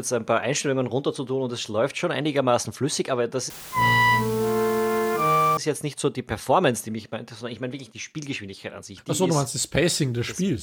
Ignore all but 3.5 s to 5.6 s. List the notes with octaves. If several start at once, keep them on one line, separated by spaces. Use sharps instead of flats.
A#1 C#3 B5
A3
F4
D#3 D6